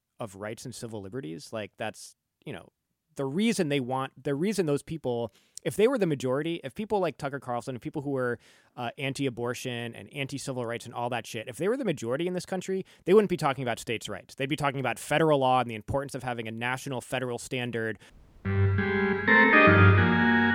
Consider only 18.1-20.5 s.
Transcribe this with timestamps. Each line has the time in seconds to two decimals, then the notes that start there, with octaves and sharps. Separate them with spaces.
18.45 G2
18.78 G3 G#3
19.28 A3 C4 A4 A#4 A#5
19.53 D4 D#4 G4 G#4 D#5
19.67 G2 F3
19.98 A#3 F#4 G#5